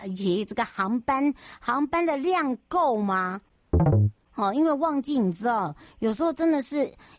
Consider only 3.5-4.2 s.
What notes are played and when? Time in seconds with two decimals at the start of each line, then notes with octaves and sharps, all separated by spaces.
3.73 E2
3.80 E3
3.86 D3
3.92 G#2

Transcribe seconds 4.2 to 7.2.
哦，因为旺季你知道，有时候真的是